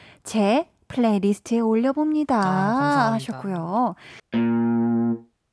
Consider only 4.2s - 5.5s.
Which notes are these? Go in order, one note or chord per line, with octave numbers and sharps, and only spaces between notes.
A#2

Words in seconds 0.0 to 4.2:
제 playlist에 올려봅니다. 감사합니다. 하셨고요.